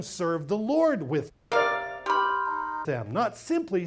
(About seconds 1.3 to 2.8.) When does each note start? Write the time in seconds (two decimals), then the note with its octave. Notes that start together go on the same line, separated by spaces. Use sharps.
1.52 C3 A#4 D5 F5
2.06 G4 B5 C6 F6 G6
2.47 D#4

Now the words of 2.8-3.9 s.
them, not simply